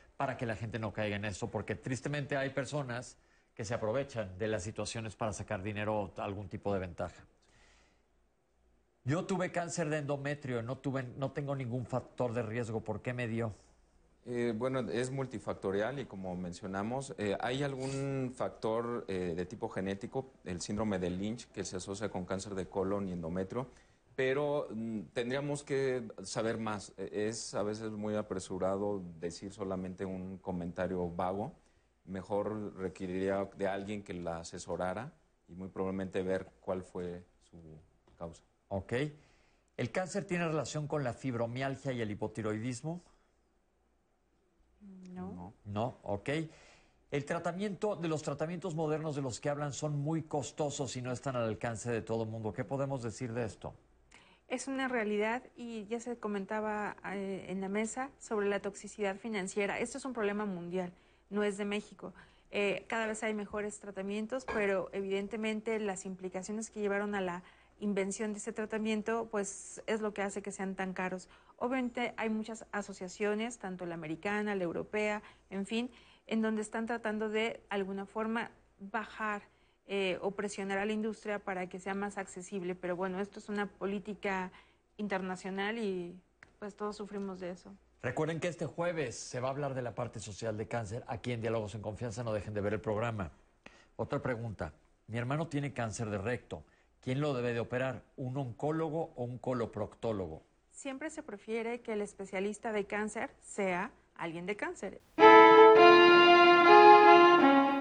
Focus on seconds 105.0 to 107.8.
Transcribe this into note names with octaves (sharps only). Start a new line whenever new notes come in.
E4 A4
F4 F5
F4 G#4
F4
C#4